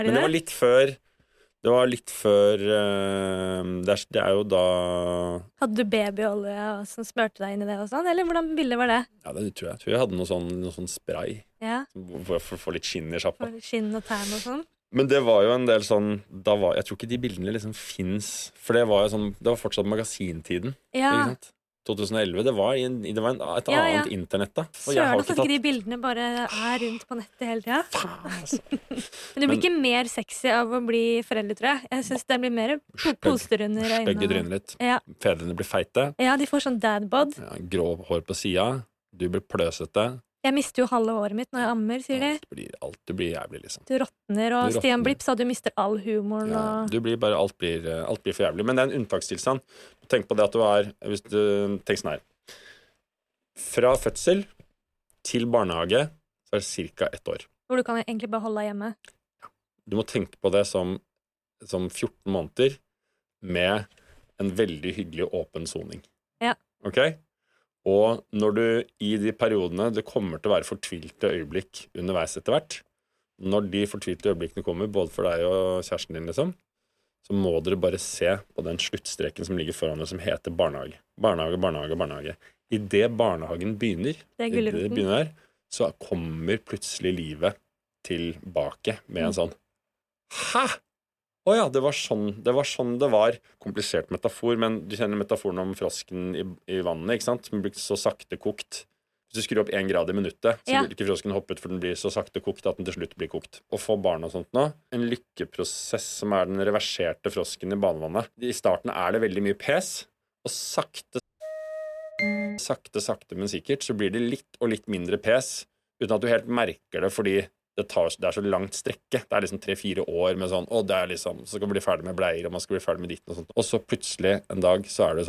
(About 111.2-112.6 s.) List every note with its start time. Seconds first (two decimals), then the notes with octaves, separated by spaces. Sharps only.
111.41 D#5
112.19 G#3 D5 C7